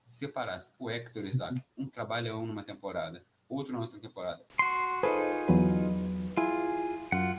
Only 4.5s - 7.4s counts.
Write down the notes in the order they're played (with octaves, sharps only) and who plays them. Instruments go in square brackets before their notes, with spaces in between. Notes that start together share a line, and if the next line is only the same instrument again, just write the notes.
[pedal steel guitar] F#4 C6
[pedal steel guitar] D#4 F4 G#4 [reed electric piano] A4 B4 C5
[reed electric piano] E2 F#3 B4
[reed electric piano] E4 [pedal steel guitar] F4 G#4
[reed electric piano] F#2 [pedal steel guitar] F4 F#5